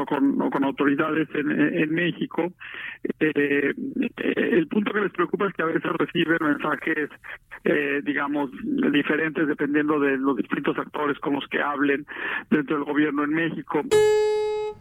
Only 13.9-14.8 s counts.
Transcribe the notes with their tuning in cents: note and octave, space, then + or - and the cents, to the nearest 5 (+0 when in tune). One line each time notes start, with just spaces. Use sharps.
G#4 +40